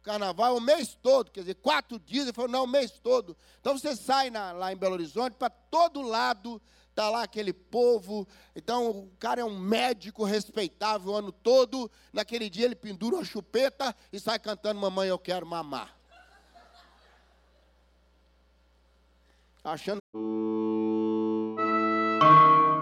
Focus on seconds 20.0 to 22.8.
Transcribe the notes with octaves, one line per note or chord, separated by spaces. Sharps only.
A2
A2 E5
F#1 D#3 C#6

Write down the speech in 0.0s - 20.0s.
carnaval o mês todo, quer dizer, quatro dias. Ele falou, não, o mês todo. Então você sai na, lá em Belo Horizonte, para todo lado está lá aquele povo. Então, o cara é um médico respeitável o ano todo. Naquele dia, ele pendura uma chupeta e sai cantando: Mamãe, eu quero mamar. achando